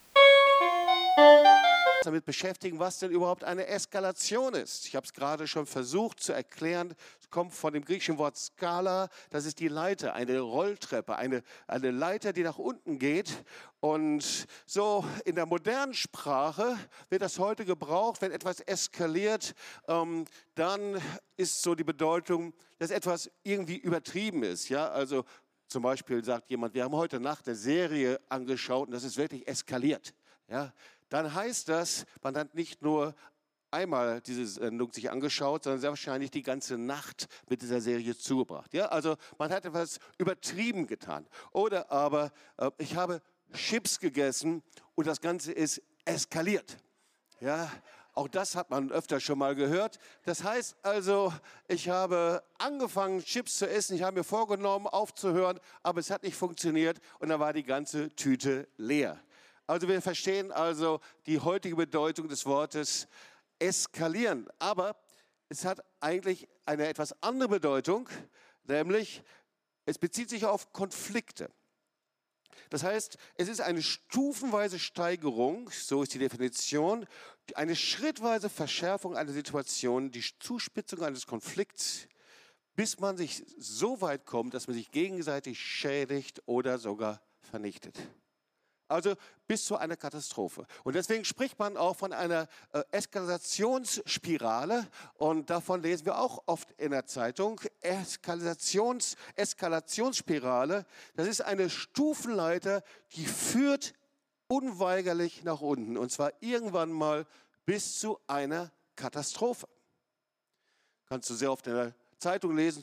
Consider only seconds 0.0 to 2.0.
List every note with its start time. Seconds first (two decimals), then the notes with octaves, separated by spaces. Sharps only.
0.16 C#5
0.47 C#5
0.61 F4
0.88 F#5
1.17 D4
1.45 G5
1.64 F5
1.86 C5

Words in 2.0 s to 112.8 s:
damit beschäftigen, was denn überhaupt eine Eskalation ist. Ich habe es gerade schon versucht zu erklären. Es kommt von dem griechischen Wort Skala. Das ist die Leiter, eine Rolltreppe, eine, eine Leiter, die nach unten geht. Und so in der modernen Sprache wird das heute gebraucht, wenn etwas eskaliert, ähm, dann ist so die Bedeutung, dass etwas irgendwie übertrieben ist. Ja, also zum Beispiel sagt jemand, wir haben heute Nacht eine Serie angeschaut und das ist wirklich eskaliert ja, dann heißt das, man hat nicht nur einmal diese Sendung sich angeschaut, sondern sehr wahrscheinlich die ganze Nacht mit dieser Serie zugebracht. Ja, also man hat etwas übertrieben getan. Oder aber äh, ich habe Chips gegessen und das Ganze ist eskaliert. Ja, auch das hat man öfter schon mal gehört. Das heißt also, ich habe angefangen, Chips zu essen. Ich habe mir vorgenommen, aufzuhören, aber es hat nicht funktioniert und dann war die ganze Tüte leer. Also wir verstehen also die heutige Bedeutung des Wortes eskalieren. Aber es hat eigentlich eine etwas andere Bedeutung, nämlich es bezieht sich auf Konflikte. Das heißt, es ist eine stufenweise Steigerung, so ist die Definition, eine schrittweise Verschärfung einer Situation, die Zuspitzung eines Konflikts, bis man sich so weit kommt, dass man sich gegenseitig schädigt oder sogar vernichtet. Also bis zu einer Katastrophe. Und deswegen spricht man auch von einer äh, Eskalationsspirale und davon lesen wir auch oft in der Zeitung. Eskalations, Eskalationsspirale, das ist eine Stufenleiter, die führt unweigerlich nach unten und zwar irgendwann mal bis zu einer Katastrophe. Kannst du sehr oft in der Zeitung lesen,